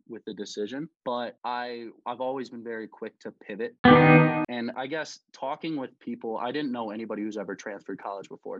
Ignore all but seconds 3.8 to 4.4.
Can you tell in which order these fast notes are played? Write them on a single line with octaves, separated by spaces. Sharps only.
B3 G4 D#3 D4 D#4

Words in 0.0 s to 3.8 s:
with the decision, but I I've always been very quick to pivot.